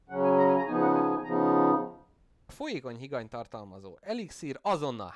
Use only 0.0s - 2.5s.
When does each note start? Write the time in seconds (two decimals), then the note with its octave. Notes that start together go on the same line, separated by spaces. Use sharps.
0.09 C#3 F#3 C#4 F#5
0.24 G#5
0.38 A#5
0.48 G#5
0.58 A#5
0.67 C#3 F3 B3 D#4 G#5
0.82 F#5
0.95 G#5
1.10 G#5
1.24 C#3 F3 B3 D#4 A#5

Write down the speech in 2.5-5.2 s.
folyékony higany tartalmazó elixír azonnal